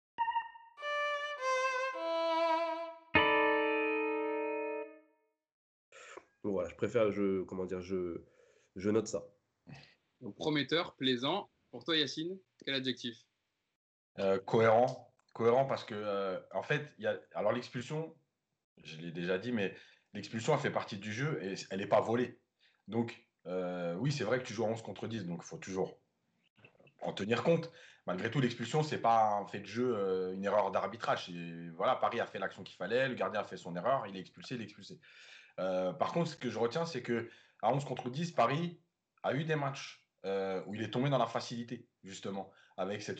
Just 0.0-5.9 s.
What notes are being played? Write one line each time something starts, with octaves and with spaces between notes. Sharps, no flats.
A#5
D5
C5
E4
D#4 A4 D5 B5